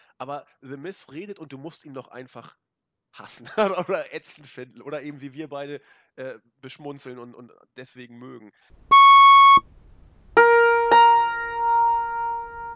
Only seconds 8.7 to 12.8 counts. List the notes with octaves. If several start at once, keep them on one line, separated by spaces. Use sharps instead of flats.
C#6
A#4
A#5